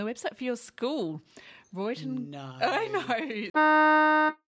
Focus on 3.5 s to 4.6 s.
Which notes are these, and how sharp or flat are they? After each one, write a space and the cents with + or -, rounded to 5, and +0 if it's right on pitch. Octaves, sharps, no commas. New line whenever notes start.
D#4 -20